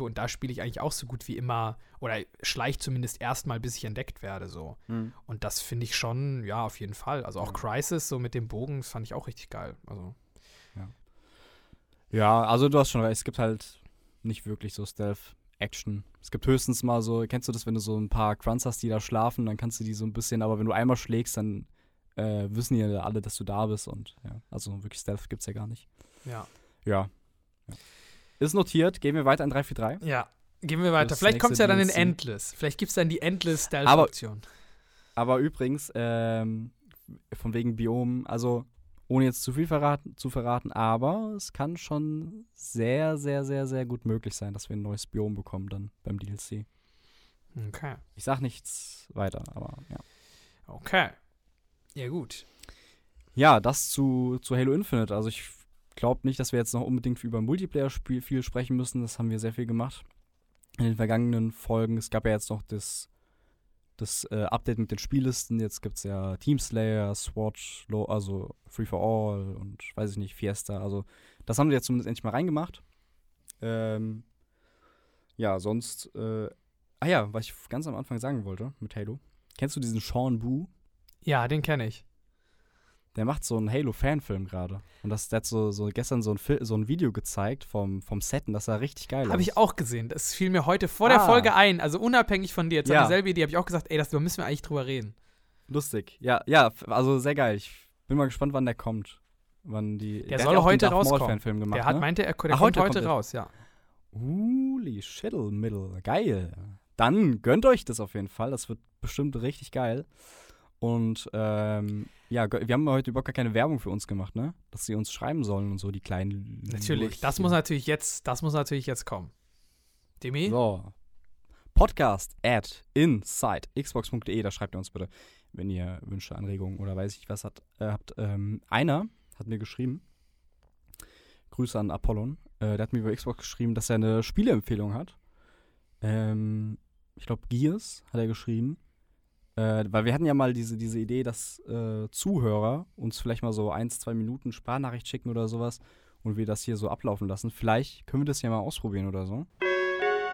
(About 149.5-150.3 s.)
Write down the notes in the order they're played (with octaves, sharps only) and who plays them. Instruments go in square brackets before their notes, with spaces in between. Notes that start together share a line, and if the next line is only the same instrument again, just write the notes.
[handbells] F#4 [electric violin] C#5
[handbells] G#4 [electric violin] F#5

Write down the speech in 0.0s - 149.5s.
Und da spiele ich eigentlich auch so gut wie immer, oder schleicht zumindest erstmal, bis ich entdeckt werde. so. Mhm. Und das finde ich schon, ja, auf jeden Fall. Also auch Crisis, so mit dem Bogen, das fand ich auch richtig geil. Also, Ja, also du hast schon recht, es gibt halt nicht wirklich so Stealth-Action. Es gibt höchstens mal so, kennst du das, wenn du so ein paar Grunts hast, die da schlafen, dann kannst du die so ein bisschen, aber wenn du einmal schlägst, dann äh, wissen ja alle, dass du da bist und ja, also wirklich Stealth gibt's ja gar nicht. ja. Ja. ja. Ist notiert, gehen wir weiter in 343. Ja, gehen wir weiter. Das Vielleicht kommt es ja dann in Endless. Vielleicht gibt es dann die Endless Aber- Stealth-Option. Aber übrigens, ähm, von wegen Biom, also ohne jetzt zu viel verraten, zu verraten, aber es kann schon sehr, sehr, sehr, sehr gut möglich sein, dass wir ein neues Biom bekommen dann beim DLC. Okay. Ich sag nichts weiter, aber ja. Okay. Ja, gut. Ja, das zu, zu Halo Infinite. Also ich glaube nicht, dass wir jetzt noch unbedingt über Multiplayer-Spiel viel sprechen müssen. Das haben wir sehr viel gemacht in den vergangenen Folgen. Es gab ja jetzt noch das, das äh, Update mit den Spiellisten. Jetzt gibt es ja Teamslayer, SWAT, Lo also Free for All und weiß ich nicht, Fiesta. Also das haben sie jetzt zumindest endlich mal reingemacht. Ähm, ja, sonst, äh, ah ja, was ich ganz am Anfang sagen wollte mit Halo. Kennst du diesen Sean Boo? Ja, den kenne ich. Der macht so einen Halo-Fanfilm gerade. Und das, der hat so, so gestern so ein, Fil so ein Video gezeigt vom, vom Set und das sah richtig geil Habe ich auch gesehen. Das fiel mir heute vor der Ah. Folge ein. Also unabhängig von dir. Jetzt Ja. dieselbe Idee. Habe ich auch gesagt, ey, das, da müssen wir eigentlich drüber reden. Lustig. Ja, ja, also sehr geil. Ich bin mal gespannt, wann der kommt. Wann die, Der hat soll heute rauskommen. Gemacht, der hat ne? meinte, er der Ach, kommt heute heute, kommt raus, ja. Holy shittle middle. Geil. Dann gönnt euch das auf jeden Fall. Das wird bestimmt richtig geil. Und ähm, ja, wir haben heute überhaupt gar keine Werbung für uns gemacht, ne? Dass sie uns schreiben sollen und so, die kleinen. Natürlich. Das Lurchchen. muss natürlich jetzt, das muss natürlich jetzt kommen. Demi? So. Podcast at insidexbox.de, da schreibt ihr uns bitte, wenn ihr Wünsche, Anregungen oder weiß ich was hat, äh, habt. Ähm, einer hat mir geschrieben, Grüße an Apollon, äh, der hat mir über Xbox geschrieben, dass er eine Spieleempfehlung hat. Ähm, ich glaube, Gears hat er geschrieben. Äh, weil wir hatten ja mal diese, diese Idee, dass äh, Zuhörer uns vielleicht mal so ein, zwei Minuten Sprachnachricht schicken oder sowas und wir das hier so ablaufen lassen. Vielleicht können wir das ja mal ausprobieren oder so.